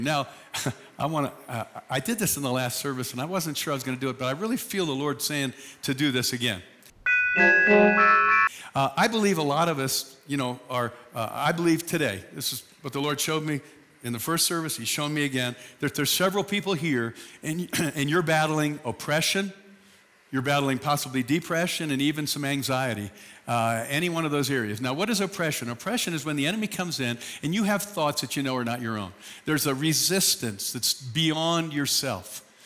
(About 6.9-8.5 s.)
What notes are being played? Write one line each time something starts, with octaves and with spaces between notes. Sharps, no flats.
F#6 B6 D#7
F3 G3 G#6 B6 E7
F#3 G#3 G#6 B6 E7
C#6 E6 A6 D7
C#6 E6 A6 D7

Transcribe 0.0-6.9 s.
Now, I want to, uh, I did this in the last service and I wasn't sure I was going to do it, but I really feel the Lord saying to do this again.